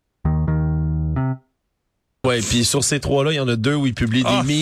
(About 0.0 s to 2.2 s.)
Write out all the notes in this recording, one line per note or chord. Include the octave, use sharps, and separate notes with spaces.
D#2 D#3
D#2 D#3
C3